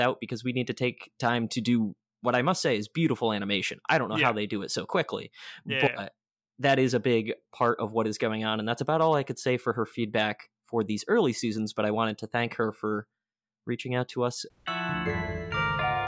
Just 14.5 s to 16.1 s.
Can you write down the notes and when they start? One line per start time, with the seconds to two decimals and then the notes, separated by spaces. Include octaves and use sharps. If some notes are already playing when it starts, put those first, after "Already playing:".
14.67 F3 E4 F#5 C#6 E6
14.89 D2 D3
15.06 G#1 E2 G2 F4 A4 D5 B6 C7
15.52 G#1 C#2 D#3 A#4 C5 D6 F6
15.79 F4 A#4 D#5 F#5